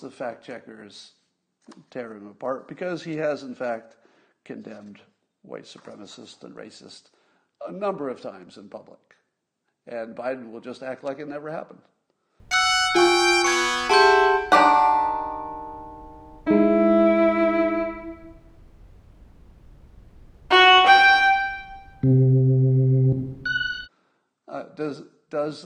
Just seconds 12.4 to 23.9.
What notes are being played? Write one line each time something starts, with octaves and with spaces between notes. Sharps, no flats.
F#5 E6 F#6 C#7
F4 G5 G#5 C#6
B3 C#6 G#6 C#7
E4 G4 G#4 F#5 A5 C6 G6 D7
D#3 D4 D#4 G4 F#5
G#3 D#4 E4
F#4
G5
C3
F#6